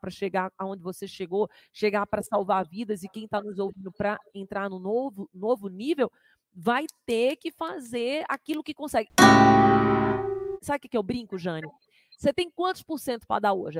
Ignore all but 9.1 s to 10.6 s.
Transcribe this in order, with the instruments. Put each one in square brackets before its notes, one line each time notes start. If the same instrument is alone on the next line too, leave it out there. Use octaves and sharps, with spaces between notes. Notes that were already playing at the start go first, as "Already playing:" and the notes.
[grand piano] C#2 A2 [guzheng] F#4 G4